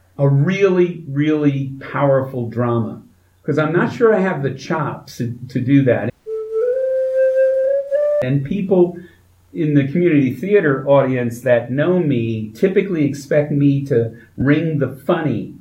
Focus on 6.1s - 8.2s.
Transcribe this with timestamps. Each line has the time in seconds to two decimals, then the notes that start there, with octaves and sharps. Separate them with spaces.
6.27 A4
6.50 A4
6.61 B4
6.73 C5
7.55 C5
7.65 C#5
7.88 C#5
7.94 D5